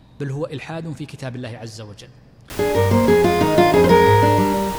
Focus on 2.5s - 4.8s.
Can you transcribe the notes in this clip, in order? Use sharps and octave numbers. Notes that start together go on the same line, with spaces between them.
D4 G#4
G2 A#4
A#3 C5
F2 G#4
G#3 F4
D#3 D#4
D4 F4
F2 G#4
C5
G#3 A#4
G#2
D4
G3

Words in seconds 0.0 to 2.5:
بل هو إلحاد في كتاب الله عز وجل.